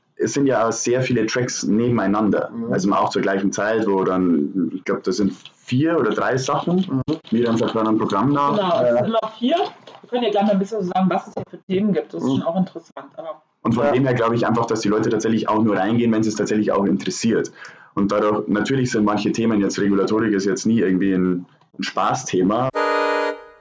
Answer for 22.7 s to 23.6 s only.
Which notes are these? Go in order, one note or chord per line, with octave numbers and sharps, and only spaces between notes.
D4 G#4 A#4 B4 D#5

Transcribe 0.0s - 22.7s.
es sind ja sehr viele Tracks nebeneinander. Mhm. Also auch zur gleichen Zeit, wo dann, ich glaube, das sind vier oder drei Sachen, mhm. wie dann sagt man ein Programm nach. Genau, es sind immer vier. Wir können ja gleich mal ein bisschen sagen, was es hier für Themen gibt. Das ist mhm. schon auch interessant. Aber und von ja. dem her glaube ich einfach, dass die Leute tatsächlich auch nur reingehen, wenn es es tatsächlich auch interessiert. Und dadurch, natürlich sind manche Themen jetzt, Regulatorik ist jetzt nie irgendwie ein, ein Spaßthema